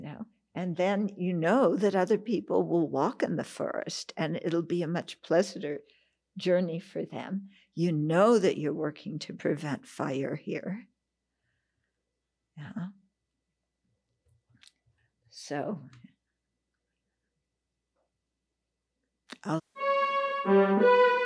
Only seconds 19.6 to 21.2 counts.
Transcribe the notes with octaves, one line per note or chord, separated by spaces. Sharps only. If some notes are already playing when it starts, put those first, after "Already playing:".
C#5
G3
B4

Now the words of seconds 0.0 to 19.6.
know, and then you know that other people will walk in the forest and it'll be a much pleasanter journey for them. You know that you're working to prevent fire here. Yeah. So I'll